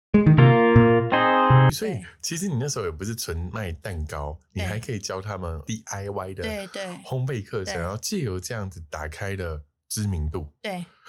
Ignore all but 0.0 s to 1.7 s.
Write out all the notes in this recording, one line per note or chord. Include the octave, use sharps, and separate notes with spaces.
G#3
D#3
C3 A#3 F4 A#4
A#2
C4 D#4 G#4 C5
C3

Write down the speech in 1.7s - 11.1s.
所以其实你那时候也不是纯卖蛋糕，你还可以教他们 DIY 的对对烘焙课程，然后借由这样子打开了知名度。对，